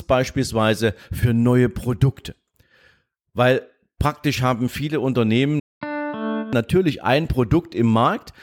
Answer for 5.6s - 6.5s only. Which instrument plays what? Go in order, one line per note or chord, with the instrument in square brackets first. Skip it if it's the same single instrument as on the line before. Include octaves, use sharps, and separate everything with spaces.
[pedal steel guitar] D4
A3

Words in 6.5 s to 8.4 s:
natürlich ein Produkt im Markt